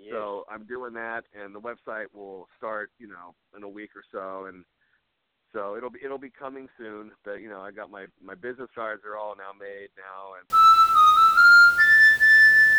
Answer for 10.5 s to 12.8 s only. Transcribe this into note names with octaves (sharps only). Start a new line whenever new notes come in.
E6
D#6
E6
F6
A6
A6